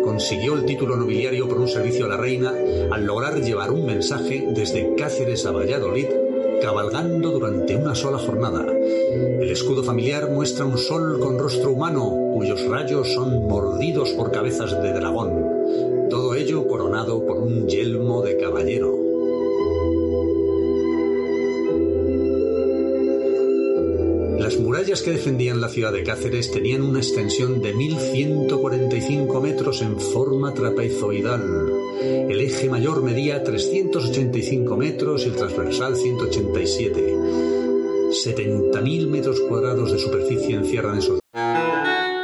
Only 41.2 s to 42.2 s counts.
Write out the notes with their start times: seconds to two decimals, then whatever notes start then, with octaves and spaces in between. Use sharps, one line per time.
41.35 A#2
41.54 E3
41.71 D3
41.84 F#4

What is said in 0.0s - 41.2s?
consiguió el título nobiliario por un servicio a la reina al lograr llevar un mensaje desde Cáceres a Valladolid cabalgando durante una sola jornada. El escudo familiar muestra un sol con rostro humano, cuyos rayos son mordidos por cabezas de dragón. Todo ello coronado por un yelmo de caballero. Murallas que defendían la ciudad de Cáceres tenían una extensión de 1.145 metros en forma trapezoidal. El eje mayor medía 385 metros y el transversal 187. 70.000 metros cuadrados de superficie encierran esos